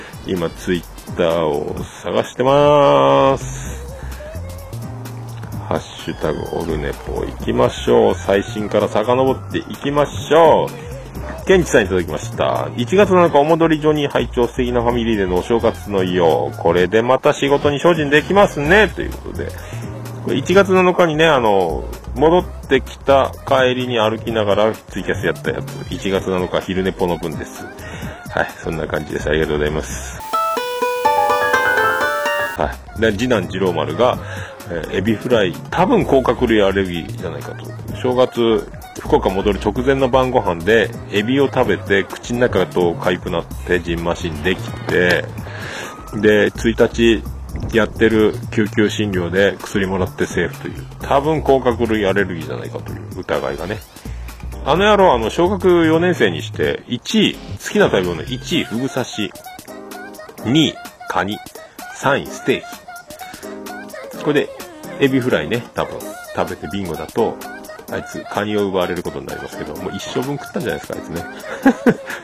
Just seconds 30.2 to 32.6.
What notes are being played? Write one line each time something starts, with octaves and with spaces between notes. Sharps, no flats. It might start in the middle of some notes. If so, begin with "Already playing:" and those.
Already playing: A5
E5
B4
B4
D5 A5
G#5
B4 D6
G#6
C5 G6
F#6
A4 G6
E6
F6
D5 F#6
A#5
G#6